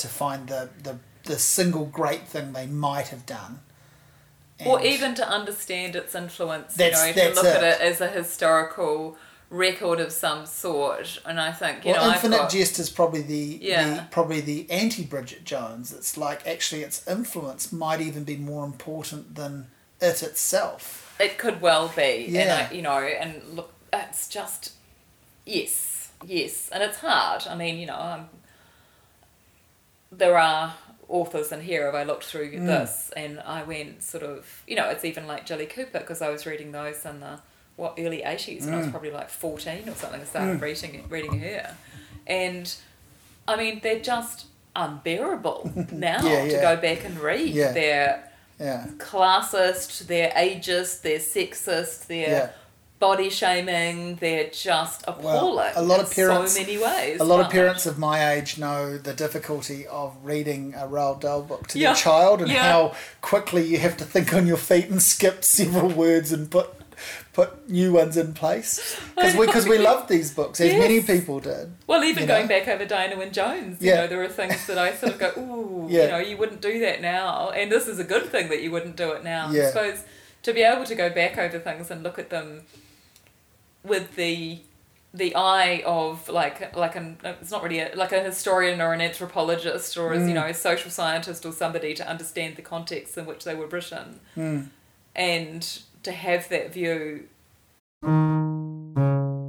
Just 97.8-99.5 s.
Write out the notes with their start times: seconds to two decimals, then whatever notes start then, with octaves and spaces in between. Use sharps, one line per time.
98.04 D#3
98.97 C#3